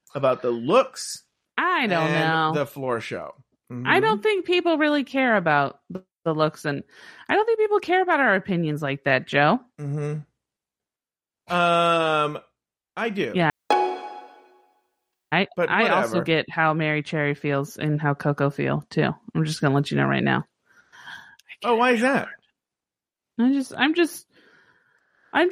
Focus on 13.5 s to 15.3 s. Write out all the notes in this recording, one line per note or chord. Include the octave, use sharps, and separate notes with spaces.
F#4 G#5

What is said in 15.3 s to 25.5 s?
I, But I also get how Merrie Cherry feels and how Koco feel too. I'm just gonna let you know right now. Oh, why is that? I just, I'm just, I'm